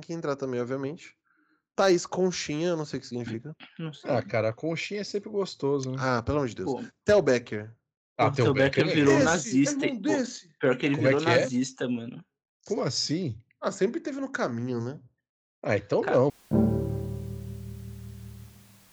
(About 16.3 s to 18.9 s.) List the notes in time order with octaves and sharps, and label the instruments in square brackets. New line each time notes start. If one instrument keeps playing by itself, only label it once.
[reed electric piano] D2 A2 G3